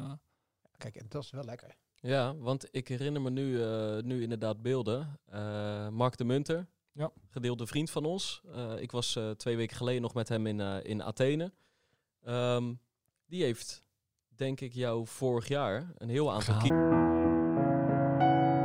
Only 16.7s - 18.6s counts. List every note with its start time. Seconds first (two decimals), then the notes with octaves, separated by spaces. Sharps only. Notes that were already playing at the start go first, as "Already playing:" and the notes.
Already playing: E2 E3
16.91 E2
17.24 E2
17.57 C#3
17.89 C#3
18.20 E3 F#5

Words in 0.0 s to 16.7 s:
eh, Kijk, en dat is wel lekker. Ja, want ik herinner me nu, eh, nu inderdaad beelden. Eh, Mark de Munter, Ja. gedeelde vriend van ons. Eh, ik was eh, twee weken geleden nog met hem in, eh, in Athene. Ehm, die heeft, denk ik, jou vorig jaar een heel aantal Gehaast.